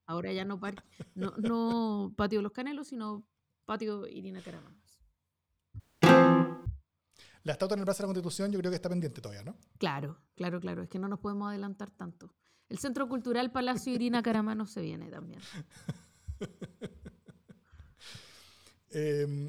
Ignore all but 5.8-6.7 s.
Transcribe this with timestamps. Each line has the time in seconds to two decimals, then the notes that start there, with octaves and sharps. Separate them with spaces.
6.03 E3
6.06 F3
6.09 C4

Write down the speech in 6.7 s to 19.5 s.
La estatua en el Plaza de la Constitución yo creo que está pendiente todavía, ¿no? Claro, claro, claro. Es que no nos podemos adelantar tanto. El Centro Cultural Palacio Irina Caramanos se viene también. eh,